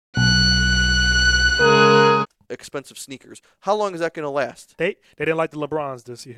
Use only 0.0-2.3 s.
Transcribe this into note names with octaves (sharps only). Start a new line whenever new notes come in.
B1 F#6
C#3 G#3 G#4 A#4